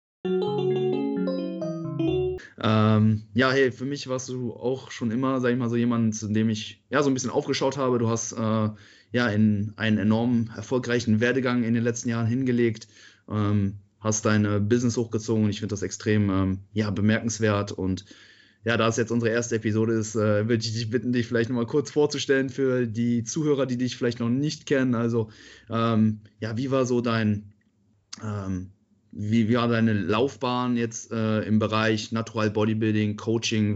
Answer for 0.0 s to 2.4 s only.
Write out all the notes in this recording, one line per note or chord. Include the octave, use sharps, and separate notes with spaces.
F#3 F#4
G#4
C#3
F#4
A3
F#4
C#4 G#4
F#3
C5
E4
E3 D#5
C#3
E4
D#2 F#4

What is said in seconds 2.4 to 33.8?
Ähm, ja, hey, für mich warst du auch schon immer, sag ich mal, so jemand, zu dem ich ja so ein bisschen aufgeschaut habe. Du hast äh, ja in einen enorm erfolgreichen Werdegang in den letzten Jahren hingelegt, ähm, hast deine Business hochgezogen und ich finde das extrem ähm, ja, bemerkenswert. Und ja, da es jetzt unsere erste Episode ist, äh, würde ich dich bitten, dich vielleicht nochmal kurz vorzustellen für die Zuhörer, die dich vielleicht noch nicht kennen. Also, ähm, ja, wie war so dein, ähm, wie, wie war deine Laufbahn jetzt äh, im Bereich Natural Bodybuilding, Coaching?